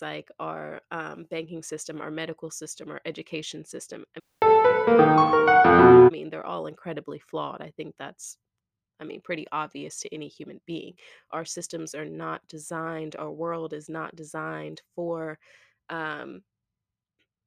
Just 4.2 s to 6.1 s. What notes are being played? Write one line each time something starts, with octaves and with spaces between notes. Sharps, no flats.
A4
B4
A#3
D#3
C#6
A#4
F#5
F2
B2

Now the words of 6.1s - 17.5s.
mean, they're all incredibly flawed. I think that's I mean, pretty obvious to any human being. Our systems are not designed, our world is not designed for, um,